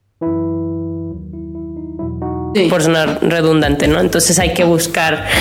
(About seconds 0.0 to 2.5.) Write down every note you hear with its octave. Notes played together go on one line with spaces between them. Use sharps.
F#2 E3 E4
D#2 D#3 F#3
E4
E4
D#4
E2 B2 F#3 E4
D#4 F#4